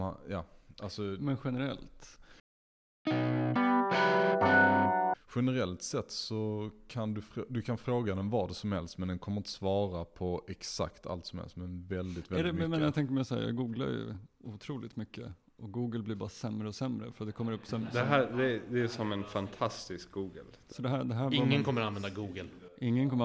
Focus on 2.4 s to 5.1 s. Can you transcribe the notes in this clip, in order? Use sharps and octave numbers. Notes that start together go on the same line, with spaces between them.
B2 D#4
G3 B3
F#3 E4 G4 B4 A#5
G2 F#3 C4 D4 F#5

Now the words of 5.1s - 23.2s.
Generellt sett så kan du, du kan fråga den vad som helst men den kommer inte svara på exakt allt som helst men väldigt, Är väldigt det, mycket. men jag tänker mig säga, jag googlar ju otroligt mycket. Och Google blir bara sämre och sämre för det kommer upp sämre. Det här det, det är som en fantastisk Google. Så det här, det här Ingen man, kommer använda Google. ingen kommer